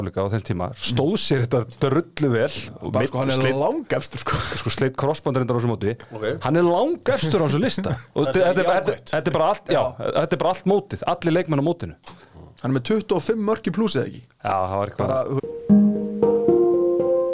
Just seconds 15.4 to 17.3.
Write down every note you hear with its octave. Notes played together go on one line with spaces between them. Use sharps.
A#4
G#3
A#4
A#4
F4
C5
C5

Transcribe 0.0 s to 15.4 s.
álíka á þenn tíma. Stóð sér þetta drullu vel. Bara sko hann er sleit- langefstur sko. sko sleitt crossbandarindar á þessu móti. Ok. hann er langefstur á þessu lista. Og þetta er bara allt mótið, allir leikmenn á mótinu hann er með 25 mörki plussið ekki? Já, það var eitthvað bara, þú